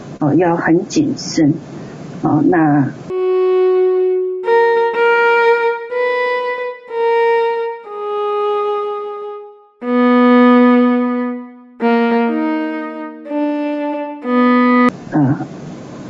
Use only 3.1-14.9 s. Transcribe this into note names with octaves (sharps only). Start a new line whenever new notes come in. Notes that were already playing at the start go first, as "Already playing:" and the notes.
Already playing: F#4
A#4
A#4
B4
A#4
G#4
B3
A#3
D#4
D4
B3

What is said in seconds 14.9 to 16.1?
呃，